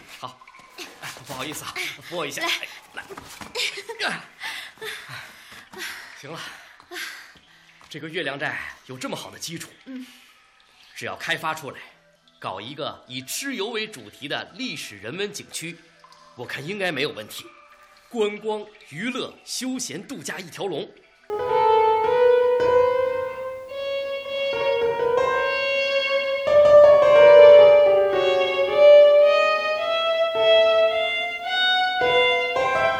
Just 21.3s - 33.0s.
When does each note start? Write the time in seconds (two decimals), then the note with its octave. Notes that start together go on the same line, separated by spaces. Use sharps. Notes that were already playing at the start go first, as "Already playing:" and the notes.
Already playing: G#4
21.39 B4
21.48 A4 A#4
22.04 A#4 B4
22.60 B4 C5
23.70 C#5
24.26 C#5
24.53 A#4
24.81 A#4
24.99 B4
25.17 C5
25.36 C#5
26.47 D5
26.65 D5
26.84 C#5
27.02 C5 D5
27.15 A#4
27.21 B4
27.39 A4
27.58 G#4
27.86 G4
28.13 F#4 C#5
28.68 G#4 D5
29.24 D#5
29.79 E5
30.35 A4 E5
30.90 F5
31.46 F#5
32.01 B4 F5
32.56 C5 G5
32.75 E5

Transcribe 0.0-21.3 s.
好，不好意思啊，扶我一下。来，来。行了，这个月亮寨有这么好的基础，嗯，只要开发出来。搞一个以蚩尤为主题的历史人文景区，我看应该没有问题。观光、娱乐、休闲、度假一条龙，